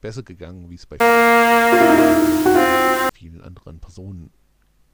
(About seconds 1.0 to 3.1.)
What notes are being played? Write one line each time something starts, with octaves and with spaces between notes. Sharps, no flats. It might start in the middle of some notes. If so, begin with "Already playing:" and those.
Already playing: A#3
F4
E4
D#4
E4
F#4
C4 F4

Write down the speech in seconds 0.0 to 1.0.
besser gegangen, wie es bei